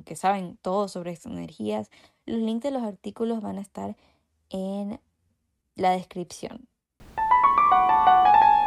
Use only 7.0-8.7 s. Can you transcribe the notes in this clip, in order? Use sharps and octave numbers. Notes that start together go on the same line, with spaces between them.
A5
B5
C#6
D6
F#5
A5
F#5
G#5
A5
G#5